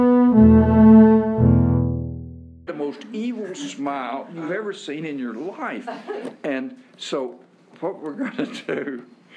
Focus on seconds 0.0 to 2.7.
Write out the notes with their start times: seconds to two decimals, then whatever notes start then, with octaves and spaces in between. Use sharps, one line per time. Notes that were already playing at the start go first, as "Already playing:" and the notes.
Already playing: B3
0.34 E2 B2 A3
1.35 E2 B2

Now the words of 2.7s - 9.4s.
the most evil smile you've ever seen in your life. And so, what we're going to do